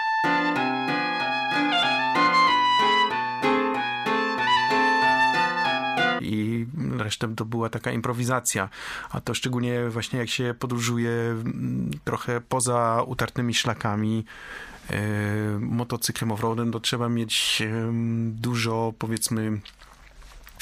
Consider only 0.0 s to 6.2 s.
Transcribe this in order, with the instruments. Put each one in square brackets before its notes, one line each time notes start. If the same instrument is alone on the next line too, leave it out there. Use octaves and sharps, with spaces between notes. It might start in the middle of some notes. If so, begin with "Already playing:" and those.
Already playing: [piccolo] A5
[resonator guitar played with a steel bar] F3 B3 D4
[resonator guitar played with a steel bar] C3 [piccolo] G#5
[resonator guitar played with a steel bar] F3 B3 D4
C3
F3 B3 D4
[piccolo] F5
[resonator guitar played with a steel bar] C3 [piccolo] G#5
[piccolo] A5
[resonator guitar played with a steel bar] F3 B3 D4 [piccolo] C6
[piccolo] C6
[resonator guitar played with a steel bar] B2 [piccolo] B5
[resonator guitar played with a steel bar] A3 C4 G#4
[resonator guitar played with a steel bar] B2 [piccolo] A5
[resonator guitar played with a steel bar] A3 C4 G#4
[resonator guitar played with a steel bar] B2 [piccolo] G#5
[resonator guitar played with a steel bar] A3 C4 G#4 [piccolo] A5
[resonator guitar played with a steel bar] B2 [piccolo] A5
[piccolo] B5
A5
[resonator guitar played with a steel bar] A3 C4 G#4
C3
F3 B3
[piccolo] A5
[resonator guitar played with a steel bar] C3 [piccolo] G#5
[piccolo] G#5
[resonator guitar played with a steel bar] F3 B3 [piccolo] F5